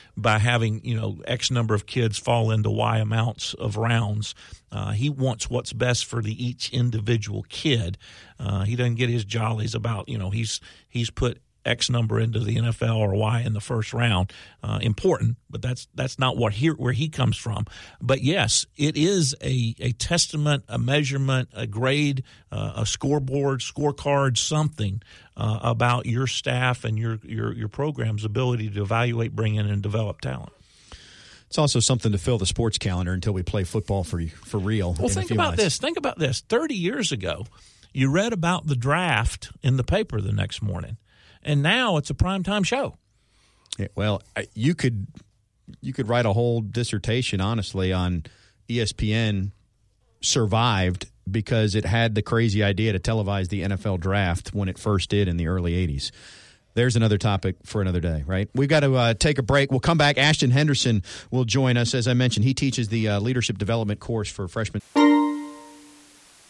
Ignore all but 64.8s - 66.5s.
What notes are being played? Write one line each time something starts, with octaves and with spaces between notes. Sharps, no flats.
D4 A#4 A#5 C6 A#6